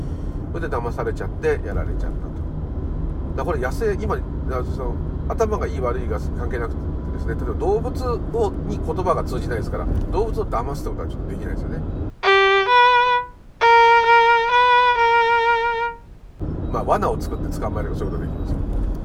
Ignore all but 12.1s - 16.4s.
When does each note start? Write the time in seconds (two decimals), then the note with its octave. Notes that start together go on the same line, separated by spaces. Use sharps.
12.23 G4
12.69 B4
13.61 A#4
14.06 A#4
14.51 B4
14.98 A#4